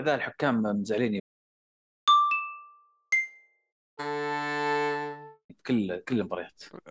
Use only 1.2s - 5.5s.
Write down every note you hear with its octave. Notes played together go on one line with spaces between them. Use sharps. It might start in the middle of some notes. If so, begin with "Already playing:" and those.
D6
E7
C7
D3 A4